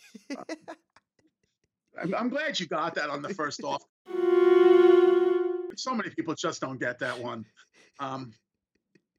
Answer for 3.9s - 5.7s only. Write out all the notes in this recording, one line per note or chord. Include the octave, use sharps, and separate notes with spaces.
F4 F#4